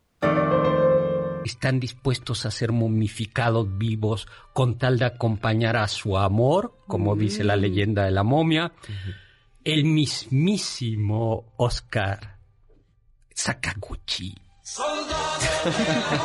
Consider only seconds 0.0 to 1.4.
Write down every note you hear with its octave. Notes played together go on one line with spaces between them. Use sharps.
F2 D#3 A3 D5
D5
C5
C5